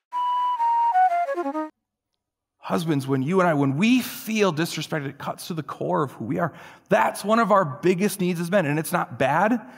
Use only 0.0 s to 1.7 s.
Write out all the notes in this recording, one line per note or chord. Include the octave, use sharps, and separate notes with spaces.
B5
A#5
F#5
F5
C#5
F4
C#4
D#4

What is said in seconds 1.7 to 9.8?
Husbands, when you and I, when we feel disrespected, it cuts to the core of who we are. That's one of our biggest needs as men. And it's not bad.